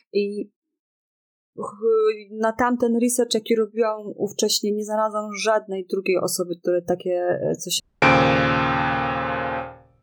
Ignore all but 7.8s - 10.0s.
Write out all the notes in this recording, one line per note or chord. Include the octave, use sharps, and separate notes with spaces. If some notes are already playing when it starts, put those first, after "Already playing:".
D#2 A#2 C#3 A4 C5 D7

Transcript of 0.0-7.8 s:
i na tamten research, jaki robiłam ówcześnie, nie znalazłam żadnej drugiej osoby, która takie e, coś